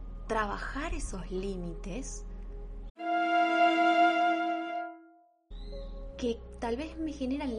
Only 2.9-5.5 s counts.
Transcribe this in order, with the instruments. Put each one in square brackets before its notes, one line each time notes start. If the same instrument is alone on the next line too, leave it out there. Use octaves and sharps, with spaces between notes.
[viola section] E4 F5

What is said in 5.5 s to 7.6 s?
que tal vez me generan